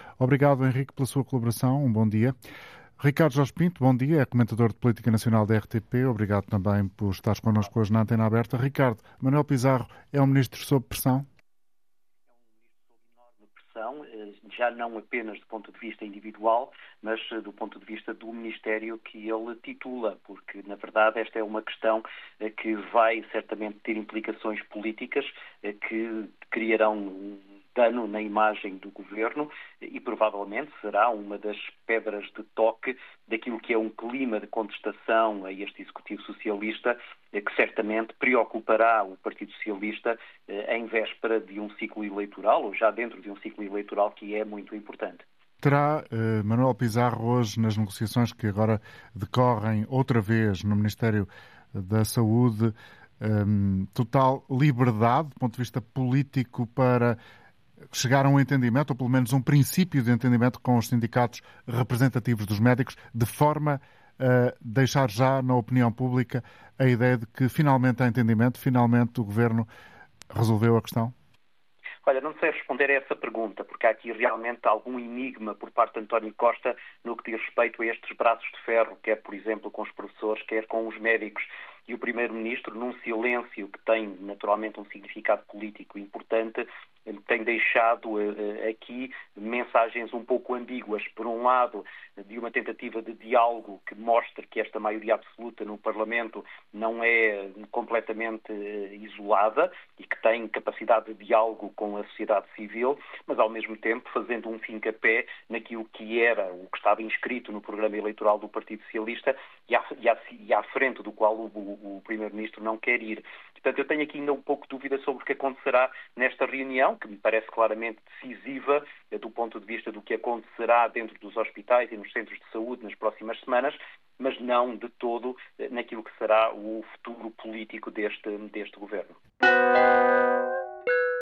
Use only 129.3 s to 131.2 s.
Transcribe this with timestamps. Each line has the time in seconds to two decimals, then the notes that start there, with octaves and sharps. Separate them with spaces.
129.43 B3 F#4 C5 F#5
129.75 D#5 F#5 G5
130.87 B4 F#6 G#6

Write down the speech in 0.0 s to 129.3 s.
Obrigado, Henrique, pela sua colaboração. Um bom dia. Ricardo Jorge Pinto, bom dia, é comentador de Política Nacional da RTP. Obrigado também por estares connosco hoje na Antena Aberta. Ricardo, Manuel Pizarro é um ministro sob pressão? Eh, já não apenas do ponto de vista individual, mas eh, do ponto de vista do Ministério que ele titula, porque, na verdade, esta é uma questão eh, que vai certamente ter implicações políticas que criarão dano na imagem do governo e provavelmente será uma das pedras de toque daquilo que é um clima de contestação a este executivo socialista eh, que certamente preocupará o Partido Socialista eh, em véspera de um ciclo eleitoral ou já dentro de um ciclo eleitoral que é muito importante. Terá uh, Manuel Pizarro hoje, nas negociações que agora decorrem outra vez no Ministério da Saúde, um, total liberdade do ponto de vista político para chegar a um entendimento, ou pelo menos um princípio de entendimento com os sindicatos representativos dos médicos, de forma a deixar já na opinião pública a ideia de que finalmente há entendimento, finalmente o Governo resolveu a questão? Olha, não sei responder a essa pergunta, porque há aqui realmente algum enigma por parte de António Costa no que diz respeito a estes braços de ferro, quer, por exemplo, com os professores, quer com os médicos e o Primeiro-Ministro, num silêncio que tem naturalmente um significado político importante, tem deixado uh, aqui mensagens um pouco ambíguas. Por um lado, de uma tentativa de diálogo que mostra que esta maioria absoluta no Parlamento não é completamente uh, isolada e que tem capacidade de diálogo com a sociedade civil, mas ao mesmo tempo fazendo um fim-capé naquilo que era o que estava inscrito no programa eleitoral do Partido Socialista e à, e à, e à frente do qual o, o Primeiro-Ministro não quer ir. Portanto, eu tenho aqui ainda um pouco de dúvida sobre o que acontecerá nesta reunião, que me parece claramente decisiva eh, do ponto de vista do que acontecerá dentro dos hospitais e nos centros de saúde nas próximas semanas, mas não de todo eh, naquilo que será o futuro político deste, deste governo.